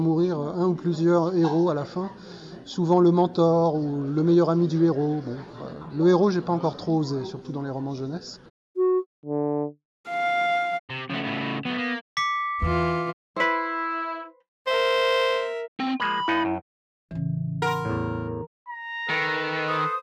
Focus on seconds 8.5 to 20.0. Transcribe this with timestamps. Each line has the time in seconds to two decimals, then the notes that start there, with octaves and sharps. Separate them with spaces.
8.77 F#4
9.26 D3
10.10 F5
10.90 C3
11.10 C#3 F3 A3 B3
11.24 A2 B3
11.65 F#3 A3 B3
11.78 A#3
12.17 D6 B6 C#7
12.62 E2 E3 F4
13.36 E4 B4 C5
14.67 A#4 C5 E5
15.80 C4
16.00 F3 G#3 A#3 B5
16.28 G2 B3 D#4 E4
16.45 F#2
17.11 A1 C#3 E3
17.62 A#4 F#5 B5 C6
17.85 E2 A2
18.69 A#5
19.09 D#3 A4 B4
19.68 C5 D#6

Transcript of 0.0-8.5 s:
mourir un ou plusieurs héros à la fin. Souvent le mentor ou le meilleur ami du héros. Bon, le héros, j'ai pas encore trop osé, surtout dans les romans jeunesse.